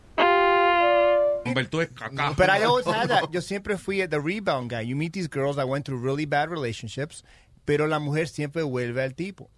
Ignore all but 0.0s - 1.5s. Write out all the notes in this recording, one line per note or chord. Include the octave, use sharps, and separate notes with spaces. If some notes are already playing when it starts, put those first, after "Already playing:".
F4 G4
D5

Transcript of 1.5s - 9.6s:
Nombre tú es caca. But I always had that. Yo siempre fui the rebound guy. You meet these girls that went through really bad relationships, pero la mujer siempre vuelve al tipo.